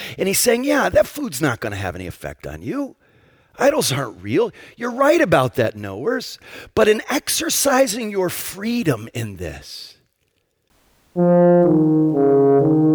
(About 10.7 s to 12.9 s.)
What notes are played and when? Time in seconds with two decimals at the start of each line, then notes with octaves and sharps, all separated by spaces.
11.17 F3
11.64 D#3
12.13 C#3
12.61 D#3